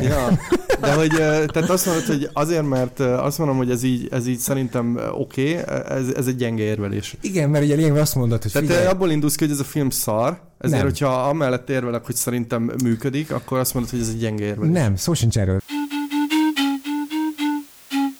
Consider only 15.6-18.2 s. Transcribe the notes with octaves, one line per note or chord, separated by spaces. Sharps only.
D4
D4
D4
D#4
C#4
D4
D#4
D4
C#4